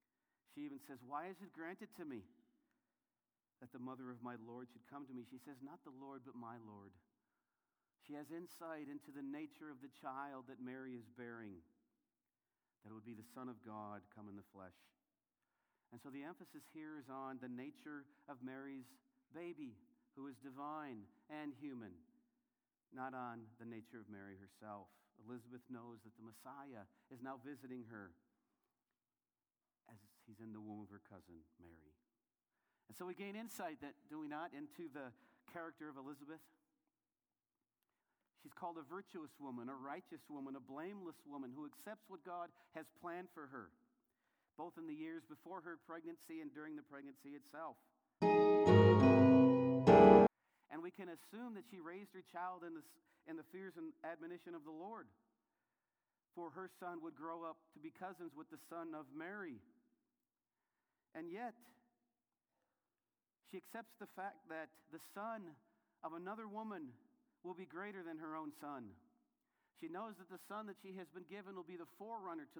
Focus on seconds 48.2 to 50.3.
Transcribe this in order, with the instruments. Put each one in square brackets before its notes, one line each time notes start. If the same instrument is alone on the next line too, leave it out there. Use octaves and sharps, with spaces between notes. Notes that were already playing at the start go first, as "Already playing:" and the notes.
[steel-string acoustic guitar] D#4 G#4
G#2 F#4 A#4 D#5
C3 B4
D2 G3 A#3 D4 E4 G#4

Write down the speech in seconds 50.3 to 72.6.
And we can assume that she raised her child in the, in the fears and admonition of the Lord. For her son would grow up to be cousins with the son of Mary. And yet, she accepts the fact that the son of another woman will be greater than her own son. She knows that the son that she has been given will be the forerunner to